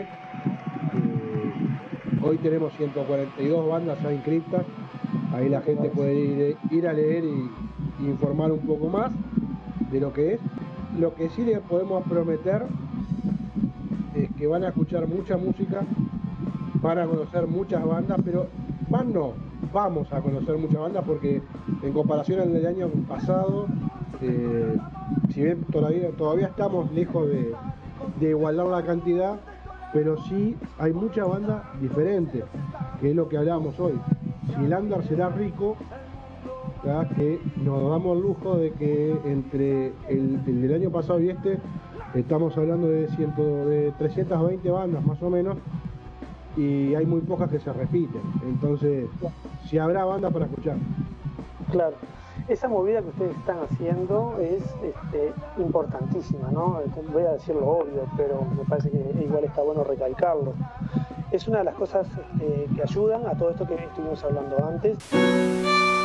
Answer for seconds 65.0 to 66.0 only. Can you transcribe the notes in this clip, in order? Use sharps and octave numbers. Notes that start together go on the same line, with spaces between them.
B2 F#3 B3 D4 C#5
D5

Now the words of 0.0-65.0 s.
Eh, hoy tenemos 142 bandas ya inscritas. Ahí la gente puede ir, a leer y informar un poco más de lo que es. Lo que sí le podemos prometer es que van a escuchar mucha música, van a conocer muchas bandas, pero van no, vamos a conocer muchas bandas porque en comparación al del año pasado, eh, si bien todavía, todavía estamos lejos de, de igualar la cantidad, pero sí hay muchas bandas diferentes, que es lo que hablábamos hoy. Si el under será rico, que nos damos el lujo de que entre el, el del año pasado y este estamos hablando de, de 320 bandas más o menos y hay muy pocas que se repiten. Entonces, si habrá banda para escuchar. Claro. Esa movida que ustedes están haciendo es este, importantísima, ¿no? Voy a decir lo obvio, pero me parece que igual está bueno recalcarlo. Es una de las cosas este, que ayudan a todo esto que estuvimos hablando antes